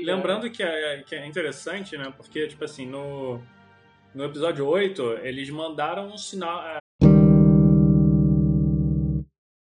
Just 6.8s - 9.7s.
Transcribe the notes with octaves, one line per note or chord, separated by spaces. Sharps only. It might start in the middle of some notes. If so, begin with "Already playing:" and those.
C#2 D#3 G3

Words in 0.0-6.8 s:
né? Lembrando que é, que é interessante, né? Porque, tipo assim, no, no episódio 8, eles mandaram um sinal. A